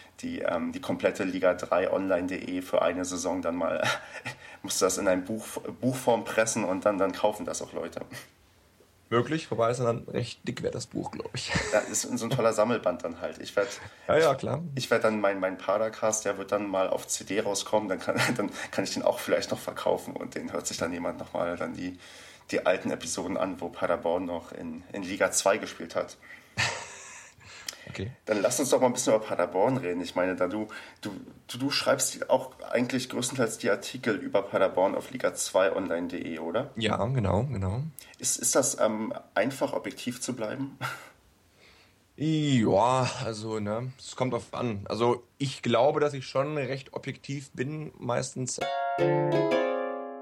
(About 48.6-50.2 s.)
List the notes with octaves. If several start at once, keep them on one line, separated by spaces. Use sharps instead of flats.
C#5 F5 F#5 A#5
D3 F3 A4
E4 G#4
C4 C#5 D5 F5